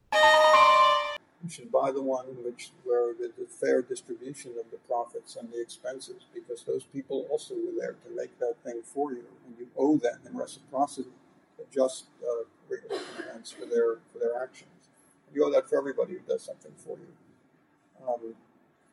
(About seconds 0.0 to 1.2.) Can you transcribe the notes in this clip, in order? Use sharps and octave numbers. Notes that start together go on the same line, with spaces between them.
D#5 G#5
A5
A#5
A#5
D5 C6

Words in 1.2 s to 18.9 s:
you should buy the one which where there's a fair distribution of the profits and the expenses, because those people also were there to make that thing for you, and you owe them in reciprocity a just uh, recompense for their for their actions. You owe that for everybody who does something for you. Um,